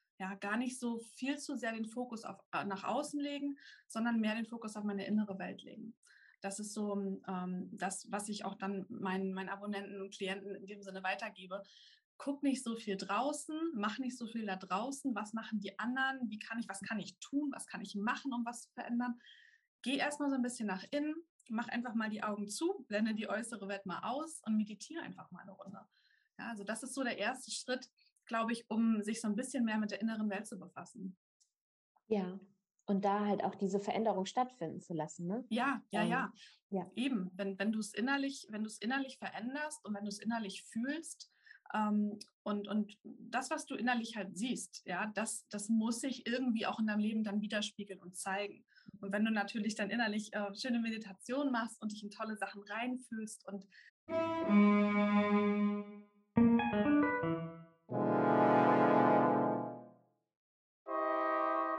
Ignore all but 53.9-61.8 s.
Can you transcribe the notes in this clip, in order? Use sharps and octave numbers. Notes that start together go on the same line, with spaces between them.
E4
G#3
A#3
G#5
G#3
D4
B4
E3
B2 D3 E3 F3 G#3
E4 G4 C5 D#5 C#6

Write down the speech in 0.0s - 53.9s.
Ja, gar nicht so viel zu sehr den Fokus auf, äh, nach außen legen, sondern mehr den Fokus auf meine innere Welt legen. Das ist so ähm, das, was ich auch dann meinen, meinen Abonnenten und Klienten in dem Sinne weitergebe. Guck nicht so viel draußen, mach nicht so viel da draußen. Was machen die anderen? Wie kann ich, was kann ich tun? Was kann ich machen, um was zu verändern? Geh erstmal so ein bisschen nach innen, mach einfach mal die Augen zu, blende die äußere Welt mal aus und meditiere einfach mal eine Runde. Ja, also das ist so der erste Schritt, glaube ich, um sich so ein bisschen mehr mit der inneren Welt zu befassen. Ja, und da halt auch diese Veränderung stattfinden zu lassen. Ne? Ja, ja, ähm, ja, ja. Eben, wenn, wenn du es innerlich, wenn du es innerlich veränderst und wenn du es innerlich fühlst, ähm, und, und das, was du innerlich halt siehst, ja, das, das muss sich irgendwie auch in deinem Leben dann widerspiegeln und zeigen. Und wenn du natürlich dann innerlich äh, schöne Meditation machst und dich in tolle Sachen reinfühlst und